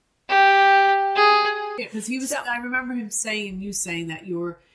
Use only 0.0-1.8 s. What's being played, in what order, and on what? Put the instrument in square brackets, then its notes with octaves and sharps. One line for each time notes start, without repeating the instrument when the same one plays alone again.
[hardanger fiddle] G4
G#4